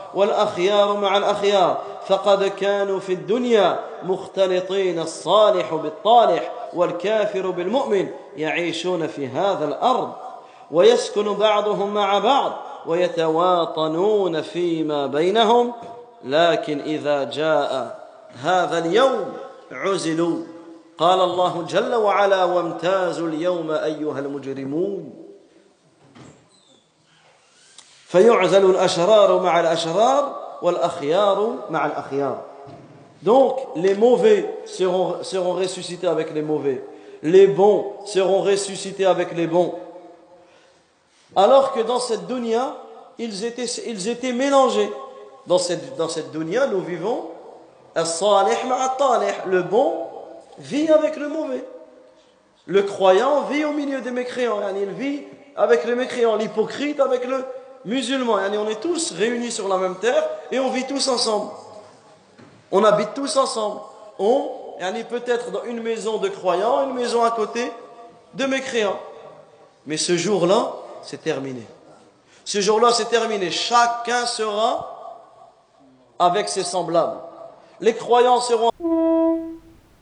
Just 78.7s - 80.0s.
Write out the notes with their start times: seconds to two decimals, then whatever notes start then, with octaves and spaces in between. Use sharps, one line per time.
78.81 E4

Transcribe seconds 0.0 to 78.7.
والأخيار مع الأخيار فقد كانوا في الدنيا مختلطين الصالح بالطالح والكافر بالمؤمن يعيشون في هذا الأرض ويسكن بعضهم مع بعض ويتواطنون فيما بينهم لكن إذا جاء هذا اليوم عزلوا. قال الله جل وعلا وامتازوا اليوم أيها المجرمون فيعزل الأشرار مع الأشرار والأخيار مع الأخيار. Donc, les mauvais seront, ressuscités avec les mauvais. Les bons seront ressuscités avec les bons. Alors que dans cette dunya, ils étaient, ils étaient mélangés. Dans cette, dans cette dunya, nous vivons le bon vit avec le mauvais. Le croyant vit au milieu des mécréants. Il vit avec les mécréants. L'hypocrite avec le musulman. On est tous réunis sur la même terre et on vit tous ensemble. On habite tous ensemble. On est peut-être dans une maison de croyants, une maison à côté de mécréants. Mais ce jour-là, c'est terminé. Ce jour-là, c'est terminé. Chacun sera avec ses semblables. Les croyants seront